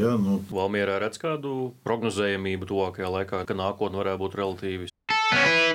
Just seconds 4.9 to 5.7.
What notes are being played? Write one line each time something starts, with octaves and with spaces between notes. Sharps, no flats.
A4
B3 C#4
E4 B4